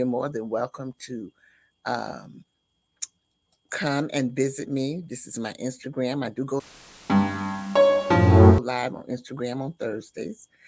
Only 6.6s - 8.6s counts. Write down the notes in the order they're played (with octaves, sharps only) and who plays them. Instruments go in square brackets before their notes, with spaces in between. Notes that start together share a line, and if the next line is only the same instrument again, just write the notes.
[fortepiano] G2
C#5
[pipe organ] F#2 A2 [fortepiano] F3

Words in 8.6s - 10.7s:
live on Instagram on Thursdays